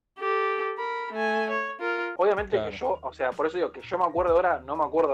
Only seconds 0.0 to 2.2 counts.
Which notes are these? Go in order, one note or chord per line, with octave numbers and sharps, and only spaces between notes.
G4 A4
A#4 B5
A3 G#5
C#5
F4 A#4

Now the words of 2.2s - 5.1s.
Obviamente Claro. que yo, o sea, por eso digo que yo me acuerdo ahora, no me acuerdo